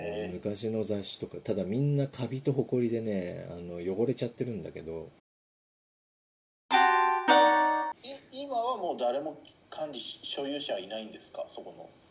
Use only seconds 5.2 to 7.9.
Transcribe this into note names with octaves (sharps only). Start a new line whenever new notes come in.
F#4 G4 A5 C6
D#4 C#5 D5 F#5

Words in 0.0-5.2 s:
昔の雑誌とかただみんなカビとホコリでねあの汚れちゃってるんだけど。